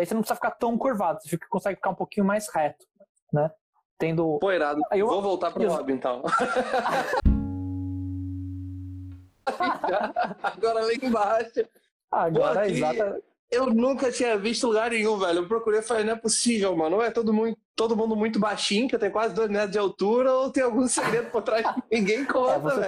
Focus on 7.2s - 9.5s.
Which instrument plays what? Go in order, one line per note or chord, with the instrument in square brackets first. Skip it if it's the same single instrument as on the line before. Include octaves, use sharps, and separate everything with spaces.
[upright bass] F#2 C#4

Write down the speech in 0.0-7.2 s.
Aí você não precisa ficar tão curvado, você fica, consegue ficar um pouquinho mais reto, né? Tendo... Pô, irado. Eu... Vou voltar para o hobby, então.